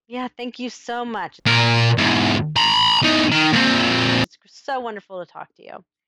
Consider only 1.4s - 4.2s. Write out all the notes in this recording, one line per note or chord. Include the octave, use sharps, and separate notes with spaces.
A#2 A#4
E2 G#2
A#5 B5
E2 D#4
D#3
A#2 C4